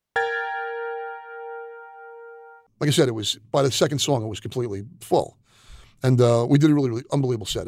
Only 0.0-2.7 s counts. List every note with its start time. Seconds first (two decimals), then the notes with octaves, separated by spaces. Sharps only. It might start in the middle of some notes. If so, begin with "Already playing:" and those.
0.16 A#4 G5 G#6 A6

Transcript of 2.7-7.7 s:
Like I said, it was, by the second song, it was completely full. And uh, we did a really, really unbelievable set.